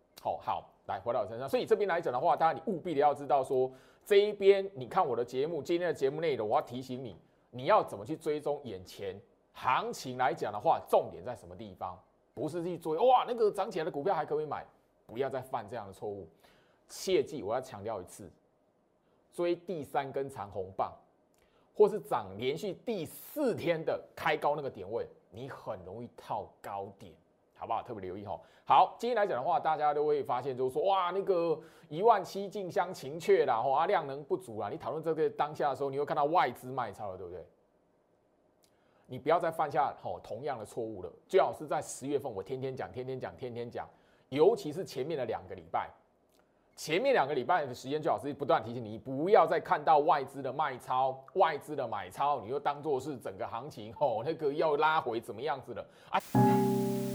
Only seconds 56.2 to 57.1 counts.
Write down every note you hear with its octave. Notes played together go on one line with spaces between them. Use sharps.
C3 G3 A#3 G#5